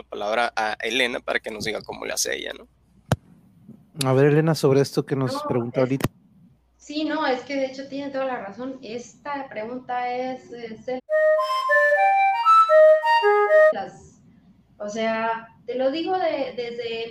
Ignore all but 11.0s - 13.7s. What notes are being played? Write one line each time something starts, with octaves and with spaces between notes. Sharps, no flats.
D#5
C6
D5
G5
A#5
E6
D#5
A#5
G#4
D#5